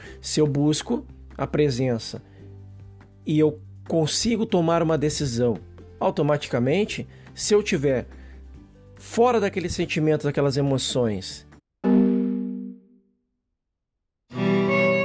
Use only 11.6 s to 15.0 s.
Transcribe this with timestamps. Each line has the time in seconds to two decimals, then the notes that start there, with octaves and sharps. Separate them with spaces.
11.84 G3 B3 G4 A#4
14.32 B2 E3 G3
14.69 C#5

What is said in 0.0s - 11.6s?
Se eu busco a presença e eu consigo tomar uma decisão automaticamente, se eu tiver fora daqueles sentimentos, daquelas emoções